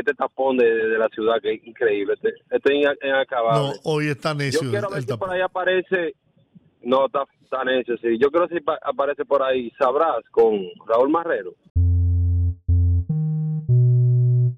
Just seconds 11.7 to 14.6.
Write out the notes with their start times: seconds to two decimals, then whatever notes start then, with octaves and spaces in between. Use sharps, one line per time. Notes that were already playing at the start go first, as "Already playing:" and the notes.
11.76 F2
12.68 F2
13.09 D#3
13.69 B2